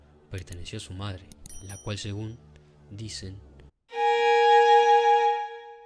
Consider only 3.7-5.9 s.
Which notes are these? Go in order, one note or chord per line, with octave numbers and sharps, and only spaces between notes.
A#4 G#5